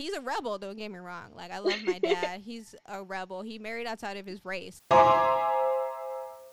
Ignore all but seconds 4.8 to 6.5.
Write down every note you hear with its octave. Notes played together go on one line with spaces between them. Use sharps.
C5 E5 G#5 A#5 C6 D6